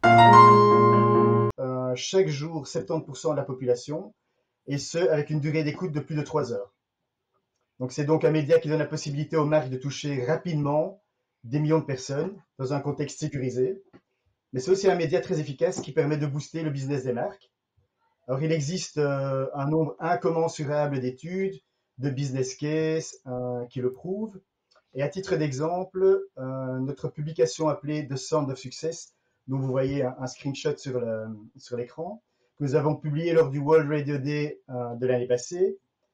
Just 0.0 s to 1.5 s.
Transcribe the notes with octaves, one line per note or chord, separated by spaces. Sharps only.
A#2 F5
A#5
G#3
C6
G#3
A#2
G#3
A#2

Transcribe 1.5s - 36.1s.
euh, chaque jour 70% de la population, et ce avec une durée d'écoute de plus de 3 heures. Donc c'est donc un média qui donne la possibilité aux marques de toucher rapidement des millions de personnes dans un contexte sécurisé. Mais c'est aussi un média très efficace qui permet de booster le business des marques. Alors il existe euh, un nombre incommensurable d'études, de business cases euh, qui le prouvent. Et à titre d'exemple, notre publication appelée The Sound of Success dont vous voyez un, screenshot sur l'écran, que nous avons publié lors du World Radio Day euh, de l'année passée,